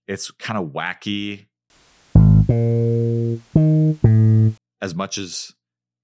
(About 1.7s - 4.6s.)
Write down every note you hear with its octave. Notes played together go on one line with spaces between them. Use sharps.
G#1
A#2
D#3
A2